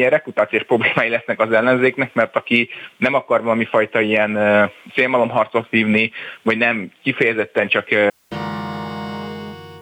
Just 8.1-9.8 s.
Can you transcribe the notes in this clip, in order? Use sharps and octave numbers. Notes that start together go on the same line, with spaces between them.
F#2 A#2 D3 E3 G#3 A#3 F#4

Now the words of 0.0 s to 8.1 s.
ilyen reputációs problémái lesznek az ellenzéknek, mert aki nem akar valami fajta ilyen szélmalomharcot vívni, vagy nem kifejezetten csak